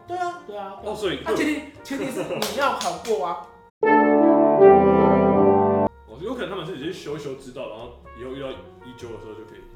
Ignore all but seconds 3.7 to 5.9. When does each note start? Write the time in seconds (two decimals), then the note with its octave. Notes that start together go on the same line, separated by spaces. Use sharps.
3.82 D2 D3 A3 D4 A4
4.19 E4
4.56 E2 C3 G3 G4
4.93 A4
5.31 G2 D3 A3 D4 G4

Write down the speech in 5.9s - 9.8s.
哦，有可能他们是直接修一修知道，然后以后遇到一纠的时候就可以。